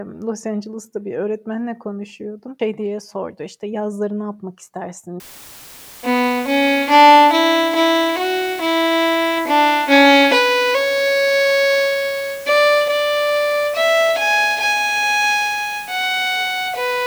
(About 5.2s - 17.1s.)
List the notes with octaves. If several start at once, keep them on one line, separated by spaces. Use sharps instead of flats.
B3
C#4
D4
E4
E4
F#4
E4
D4
C#4
B4
C#5
D5
D5
E5
G#5
G#5
F#5
B4